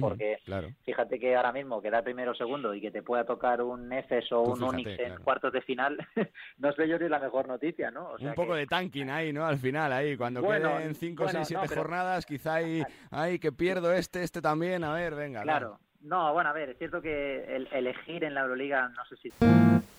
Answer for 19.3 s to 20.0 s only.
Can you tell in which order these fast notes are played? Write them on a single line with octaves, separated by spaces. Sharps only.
A#3 G#2 E3 F3